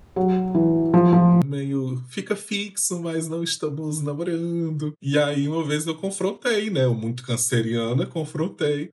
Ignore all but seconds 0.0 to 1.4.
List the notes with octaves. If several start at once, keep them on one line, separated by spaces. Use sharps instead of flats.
F#3
E3
F3
F3